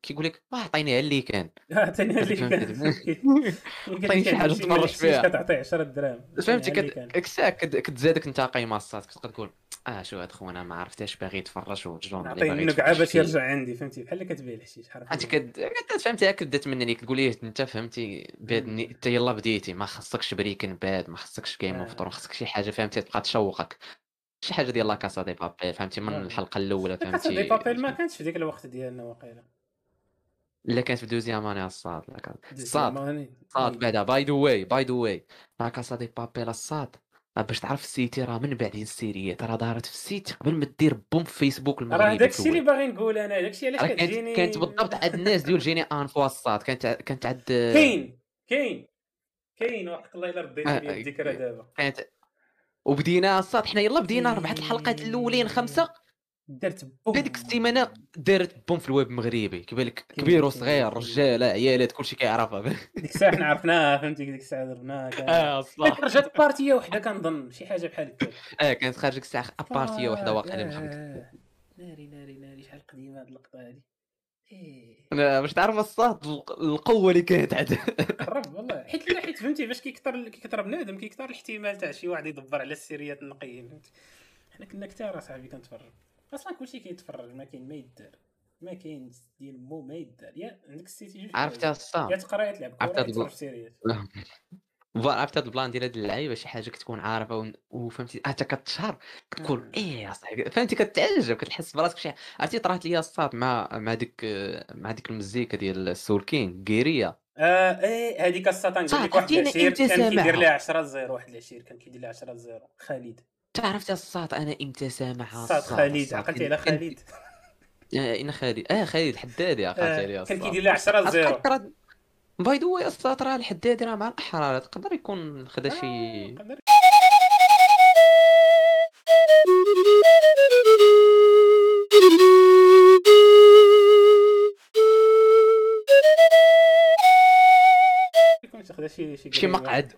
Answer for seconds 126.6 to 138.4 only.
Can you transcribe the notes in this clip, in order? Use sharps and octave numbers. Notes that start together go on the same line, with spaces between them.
G#5
F#5
G#5
F#5
G#5
F#5
G#5
F#5
G#5
F#5
G#5
F#5
E5
E5
D#5
F#4
G#4
F#4
G#4
E5
D#5
C#5
B4
A4
G#4
G#4
F#4
E4
F#4
G#4
A4
C#5
D#5
E5
E5
G#5
F#5
E5